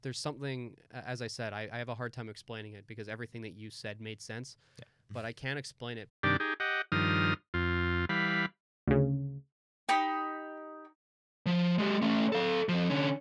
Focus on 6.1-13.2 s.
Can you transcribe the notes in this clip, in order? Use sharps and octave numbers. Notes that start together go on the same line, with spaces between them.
G2 C3 D#3 D4 G4 D5
D#4 G4 G#4
G4 D#5 F#5
G2 D#3 F3 D#6 F6
F2 F4
E3 G3 F5 B5
D2 C#3
D#4 G4 G5 B5
F3
G#3 G4
A3 C#4
A4 F5
F2 F3
D3 C#4